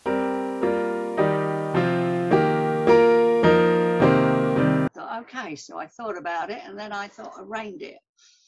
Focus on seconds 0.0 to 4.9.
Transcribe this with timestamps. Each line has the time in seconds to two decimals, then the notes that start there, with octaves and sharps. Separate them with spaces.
0.06 G3 C4 G4 A#4
0.61 G3 A#3 F4 A#4
1.17 D#3 G3 D#4 G4
1.74 C3 F3 C4 F4
2.31 D#3 A#3 G4
2.87 A#3 F4 A#4
3.43 F3 A#3 D#4 A#4
4.00 C3 D#3 A#3 G4 C5
4.56 C3 D#3 G3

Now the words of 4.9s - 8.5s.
thought, okay. So I thought about it and then I thought a reindeer.